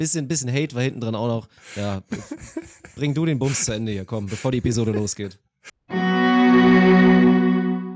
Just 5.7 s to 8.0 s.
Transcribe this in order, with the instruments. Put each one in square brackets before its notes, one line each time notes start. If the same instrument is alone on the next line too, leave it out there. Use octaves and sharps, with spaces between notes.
[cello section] F#3 B3 F#4